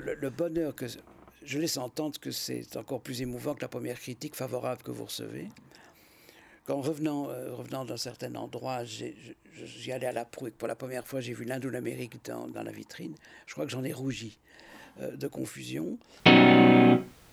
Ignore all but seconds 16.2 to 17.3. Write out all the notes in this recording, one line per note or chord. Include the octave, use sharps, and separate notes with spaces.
B2 F#3 G3 B3 C#4 D#4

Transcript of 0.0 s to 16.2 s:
le, bonheur que je laisse entendre que c'est encore plus émouvant que la première critique favorable que vous recevez. Quand revenant, euh, revenant d'un certain endroit, j'y allais à la proue et pour la première fois j'ai vu l'Inde ou l'Amérique dans, la vitrine, je crois que j'en ai rougi. Euh, de confusion,